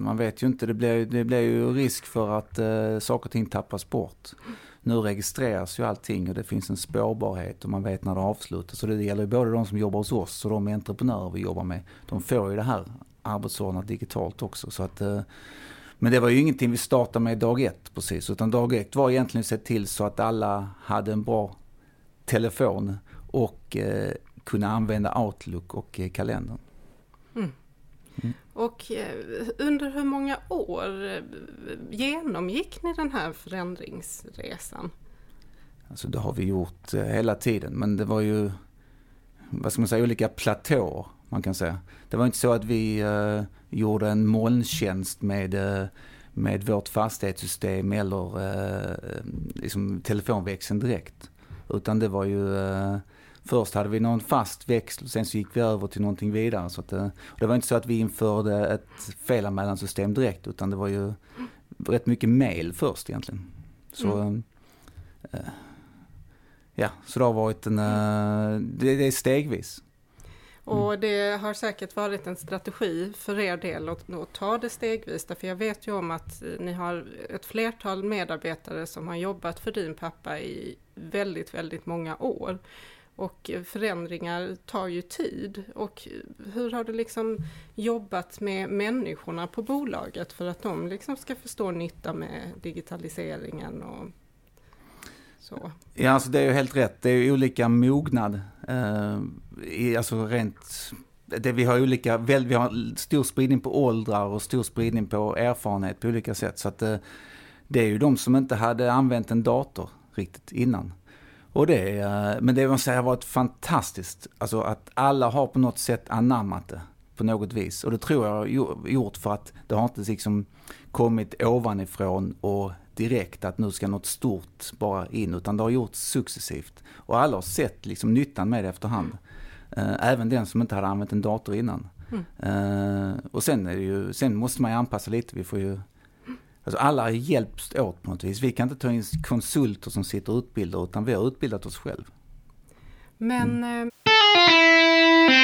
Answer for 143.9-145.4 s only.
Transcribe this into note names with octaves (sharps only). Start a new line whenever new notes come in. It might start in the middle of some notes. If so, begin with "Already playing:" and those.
A4
G#4
F4
E4
C4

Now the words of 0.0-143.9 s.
Man vet ju inte, det blir, det blir ju risk för att uh, saker och ting tappas bort. Nu registreras ju allting och det finns en spårbarhet och man vet när det avslutas. Så det gäller ju både de som jobbar hos oss och de entreprenörer vi jobbar med. De får ju det här arbetsordnat digitalt också. Så att, eh, men det var ju ingenting vi startade med dag ett precis, utan dag ett var egentligen att se till så att alla hade en bra telefon och eh, kunde använda Outlook och eh, kalendern. Mm. Mm. Och eh, under hur många år eh, genomgick ni den här förändringsresan? Alltså det har vi gjort eh, hela tiden, men det var ju, vad ska man säga, olika platåer man kan säga. Det var inte så att vi uh, gjorde en molntjänst med, uh, med vårt fastighetssystem eller uh, liksom telefonväxeln direkt. Utan det var ju Först hade vi någon fast växel och sen så gick vi över till någonting vidare. Så att, eh, det var inte så att vi införde ett felanmälansystem direkt utan det var ju rätt mycket mail först egentligen. Så, mm. äh, ja, så det har varit en, äh, det, det är stegvis. Och mm. det har säkert varit en strategi för er del att, att ta det stegvis. För jag vet ju om att ni har ett flertal medarbetare som har jobbat för din pappa i väldigt, väldigt många år. Och förändringar tar ju tid. Och hur har du liksom jobbat med människorna på bolaget för att de liksom ska förstå nytta med digitaliseringen och så? Ja, alltså det är ju helt rätt. Det är ju olika mognad. Eh, i, alltså rent det, vi har olika, vi har stor spridning på åldrar och stor spridning på erfarenhet på olika sätt. Så att det, eh, det är ju de som inte hade använt en dator riktigt innan. Och det, eh, men det måste säga har varit fantastiskt, alltså att alla har på något sätt anammat det på något vis. Och det tror jag har gjort för att det har inte liksom kommit ovanifrån och direkt att nu ska något stort bara in, utan det har gjorts successivt. Och alla har sett liksom nyttan med det efterhand. Eh, även den som inte hade använt en dator innan. Mm. Eh, och sen, ju, sen måste man ju anpassa lite, vi får ju Alltså alla hjälps åt på något vis. Vi kan inte ta in konsulter som sitter och utbildar utan vi har utbildat oss själv. Men mm.